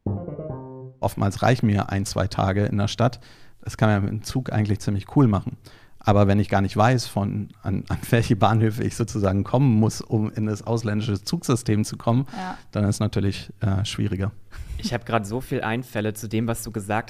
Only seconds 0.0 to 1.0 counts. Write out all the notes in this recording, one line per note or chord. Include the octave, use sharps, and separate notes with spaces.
G2
F3
D3
D#3
C3